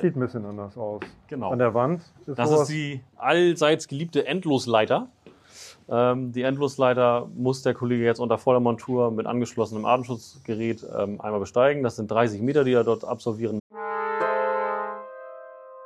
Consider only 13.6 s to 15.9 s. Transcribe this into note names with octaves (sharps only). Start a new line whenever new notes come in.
G#3 A4
C5 D#5 E5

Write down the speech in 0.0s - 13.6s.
sieht ein bisschen anders aus. Genau. An der Wand ist Das ist die allseits geliebte Endlosleiter. Ähm, die Endlosleiter muss der Kollege jetzt unter voller Montur mit angeschlossenem Atemschutzgerät ähm, einmal besteigen. Das sind 30 Meter, die er dort absolvieren